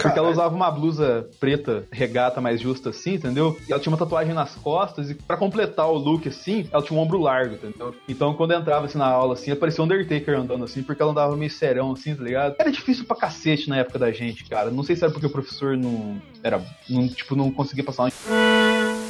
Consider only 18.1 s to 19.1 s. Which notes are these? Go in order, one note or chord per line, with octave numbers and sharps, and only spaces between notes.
A3 B4